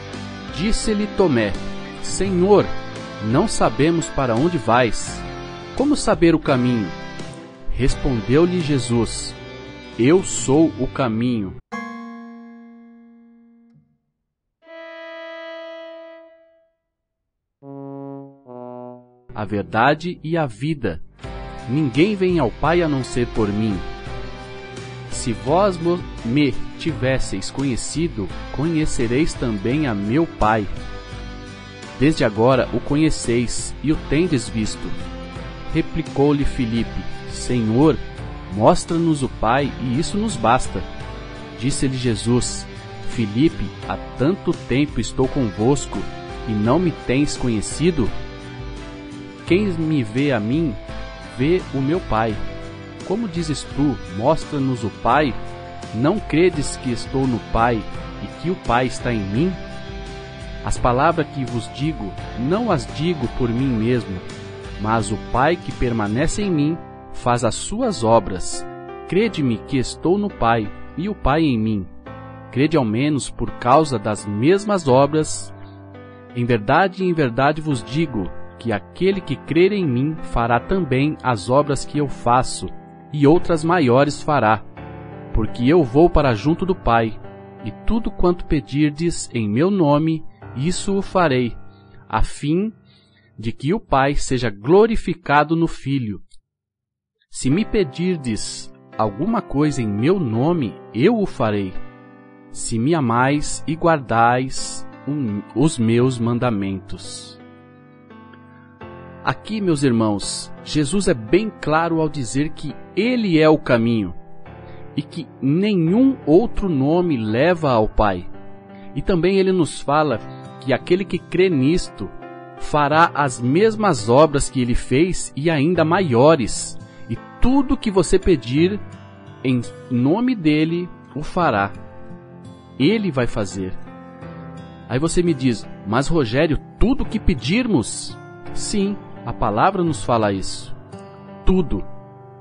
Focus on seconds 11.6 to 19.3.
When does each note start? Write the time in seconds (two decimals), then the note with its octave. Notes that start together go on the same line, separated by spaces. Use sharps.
11.72 A#3 G#5 C6 C#6
14.66 E4 D#5
17.63 C#3
18.47 B2